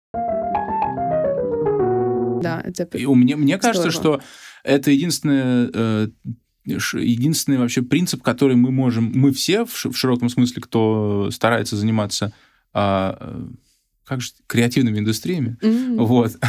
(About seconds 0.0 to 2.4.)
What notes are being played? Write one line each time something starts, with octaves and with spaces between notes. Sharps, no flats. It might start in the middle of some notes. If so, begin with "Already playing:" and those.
A#3 F5
G3 E5
F5
G3 G#5
G3 A5
C3 G#5
F5
E3
D#5
G3 C#5
B4
G2
A#4
D3 G#4
A#2 F#4
B3
A#2